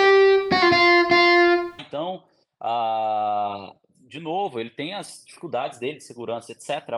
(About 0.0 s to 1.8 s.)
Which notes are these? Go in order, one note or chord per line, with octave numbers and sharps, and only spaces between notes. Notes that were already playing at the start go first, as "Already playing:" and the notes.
Already playing: G4
F#4
F4
F4
F4